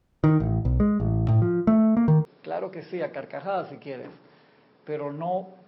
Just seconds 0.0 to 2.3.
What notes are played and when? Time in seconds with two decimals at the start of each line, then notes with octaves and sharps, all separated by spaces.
0.24 D#3
0.40 A1
0.65 B1
0.80 G#3
1.00 A1
1.28 A2
1.42 F3
1.67 A3
1.97 A#3
2.08 D#3